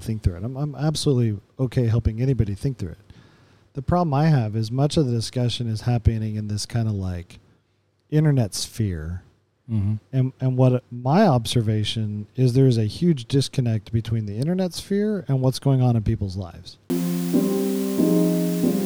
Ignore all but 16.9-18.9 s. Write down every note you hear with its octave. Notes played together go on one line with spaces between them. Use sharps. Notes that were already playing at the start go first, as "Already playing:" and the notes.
Already playing: F3 C4 F4
G3 C4 G4
F3 C4 D#4 G#4
C3 G3 C4 F4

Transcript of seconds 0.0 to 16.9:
think through it. I'm I'm absolutely okay helping anybody think through it. The problem I have is much of the discussion is happening in this kind of like internet sphere. mm-hmm. And and what my observation is there is a huge disconnect between the internet sphere and what's going on in people's lives